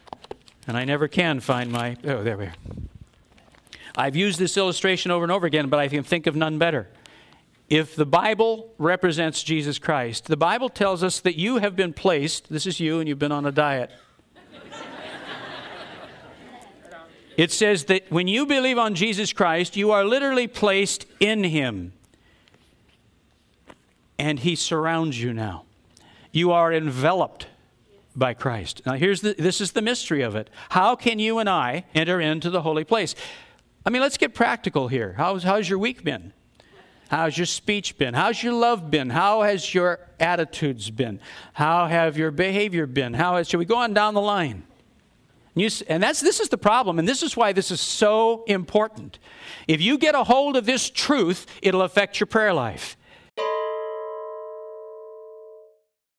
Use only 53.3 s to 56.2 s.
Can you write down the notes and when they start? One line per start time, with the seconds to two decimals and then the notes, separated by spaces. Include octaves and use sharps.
53.38 A4 C#5 D#5 B5 C6